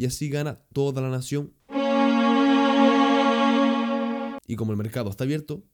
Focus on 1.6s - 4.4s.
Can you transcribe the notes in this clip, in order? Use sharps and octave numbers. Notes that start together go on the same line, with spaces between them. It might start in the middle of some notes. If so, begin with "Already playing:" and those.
A#3 C#4